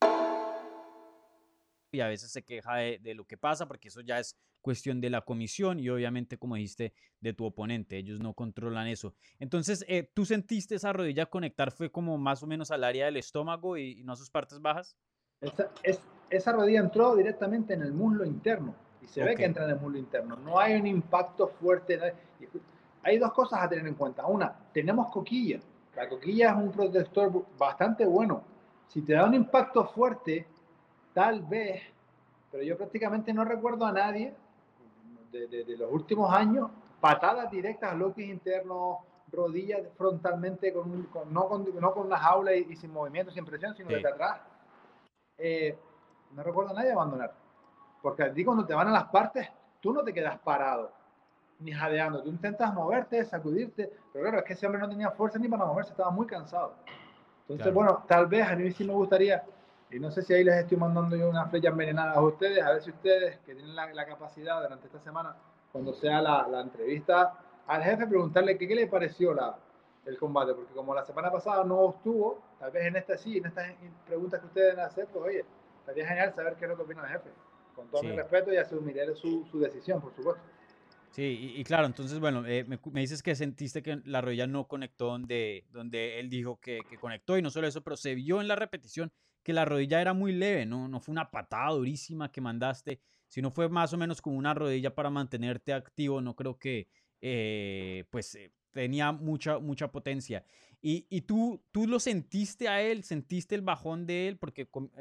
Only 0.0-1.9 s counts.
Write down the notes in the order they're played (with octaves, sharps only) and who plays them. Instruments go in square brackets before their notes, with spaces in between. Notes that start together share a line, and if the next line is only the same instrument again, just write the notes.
[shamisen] E4 A4 F5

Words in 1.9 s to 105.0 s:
Y a veces se queja de, de lo que pasa, porque eso ya es cuestión de la comisión y obviamente, como dijiste, de tu oponente. Ellos no controlan eso. Entonces, eh, ¿tú sentiste esa rodilla conectar? ¿Fue como más o menos al área del estómago y, y no a sus partes bajas? Esa, es, esa rodilla entró directamente en el muslo interno y se ve Ok. que entra en el muslo interno. No hay un impacto fuerte. no hay- dos cosas a tener en cuenta. Una, tenemos coquilla. La coquilla es un protector bastante bueno. Si te da un impacto fuerte, tal vez, pero yo prácticamente no recuerdo a nadie de, de- de los últimos años, patadas directas a locus internos, rodillas frontalmente, con, con- no, con, no con una jaula y, y sin movimiento, sin presión, sino Sí. desde atrás. Eh, no recuerdo a nadie abandonar. Porque a ti cuando te van a las partes, tú no te quedas parado, ni jadeando. Tú intentas moverte, sacudirte. Pero claro, es que ese hombre no tenía fuerza ni para moverse, estaba muy cansado. Entonces, Claro. bueno, tal vez a mí sí me gustaría, y no sé si ahí les estoy mandando yo unas flechas envenenadas a ustedes, a ver si ustedes, que tienen la, la capacidad durante esta semana, cuando sea la, la entrevista al jefe, preguntarle qué, qué le pareció la, el combate, porque como la semana pasada no estuvo, tal vez en esta sí, en estas preguntas que ustedes deben hacer, pues oye, estaría genial saber qué es lo que opina el jefe. Con todo mi respeto y asumiré su, su decisión, por supuesto. Sí, y, claro, entonces, bueno, eh, me, dices que sentiste que la rodilla no conectó donde, donde él dijo que, conectó, y no solo eso, pero se vio en la repetición que la rodilla era muy leve, ¿no? No fue una patada durísima que mandaste, sino fue más o menos como una rodilla para mantenerte activo, no creo que, eh, pues, eh, tenía mucha, mucha potencia. Y, y tú, tú lo sentiste a él, sentiste el bajón de él, porque com-